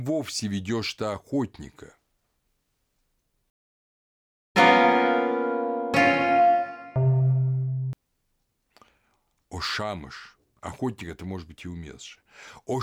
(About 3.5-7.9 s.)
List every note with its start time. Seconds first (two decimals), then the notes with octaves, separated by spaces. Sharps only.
4.56 A#3 B3 C#4 F4 A#4
5.94 C#4 F4
6.96 C3